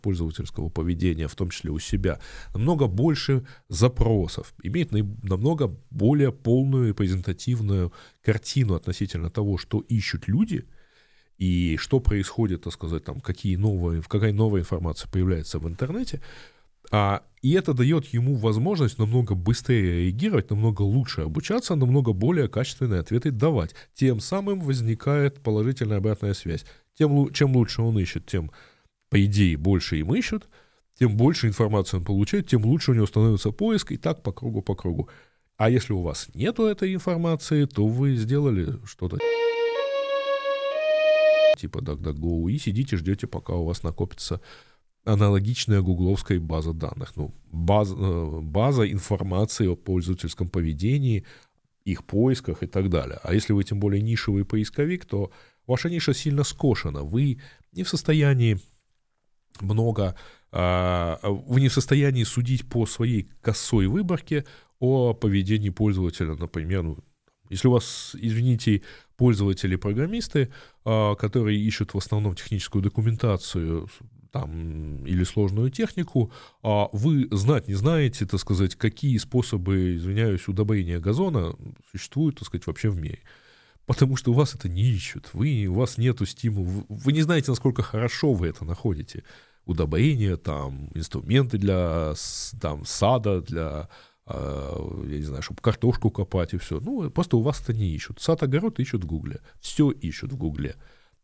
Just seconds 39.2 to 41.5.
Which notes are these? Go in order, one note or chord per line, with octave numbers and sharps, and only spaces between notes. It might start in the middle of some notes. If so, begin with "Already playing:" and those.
Already playing: A#4
C#5
D#5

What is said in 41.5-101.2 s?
типа DuckDuckGo и сидите, ждете, пока у вас накопится аналогичная гугловской база данных. Ну, база, э, база информации о пользовательском поведении, их поисках и так далее. А если вы тем более нишевый поисковик, то ваша ниша сильно скошена. Вы не в состоянии много, а, вы не в состоянии судить по своей косой выборке о поведении пользователя, например, ну, если у вас, извините, пользователи-программисты, а, которые ищут в основном техническую документацию там, или сложную технику, а вы знать не знаете, так сказать, какие способы, извиняюсь, удобрения газона существуют, так сказать, вообще в мире. Потому что у вас это не ищут, вы, у вас нету стимула, вы не знаете, насколько хорошо вы это находите. Удобрения, там, инструменты для там, сада, для а, я не знаю, чтобы картошку копать и все. Ну, просто у вас это не ищут. Сад, огород ищут в Гугле. Все ищут в Гугле. В